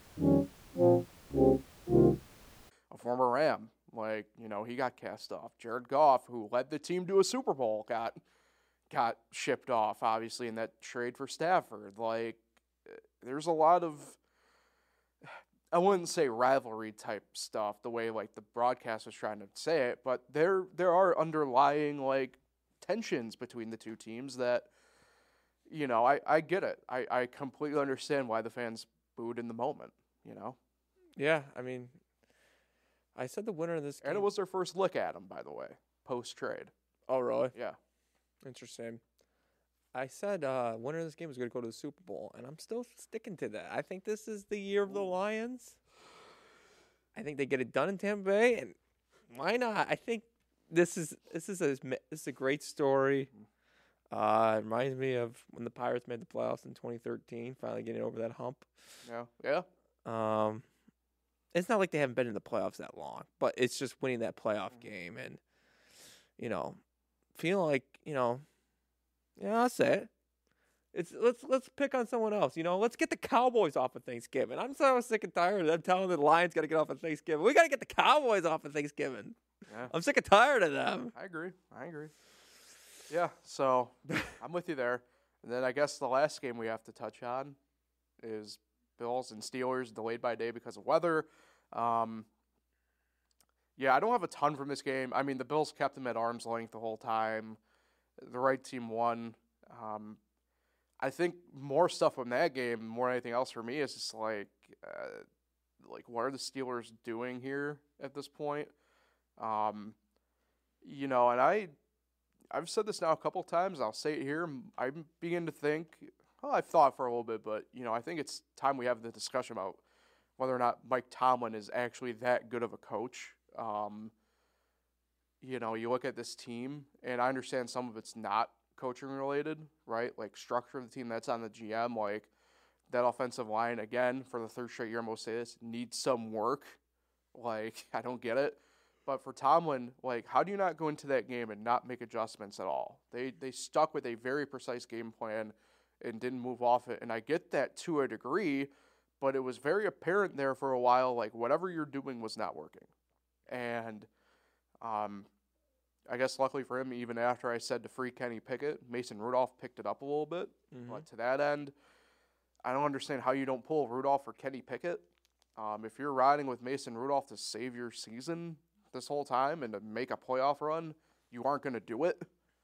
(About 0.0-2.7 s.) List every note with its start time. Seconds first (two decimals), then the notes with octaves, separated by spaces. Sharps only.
0.19 F2 D#3 G3 C#4
0.76 A#2 F3 C4
1.32 C#2 C#3 G#3 C4 G4
1.89 C2 C3 D#3 A#3 F4